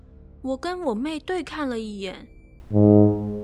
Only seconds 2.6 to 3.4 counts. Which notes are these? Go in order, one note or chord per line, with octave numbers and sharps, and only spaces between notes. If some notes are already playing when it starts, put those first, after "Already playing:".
G#2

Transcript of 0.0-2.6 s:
我跟我妹对看了一眼，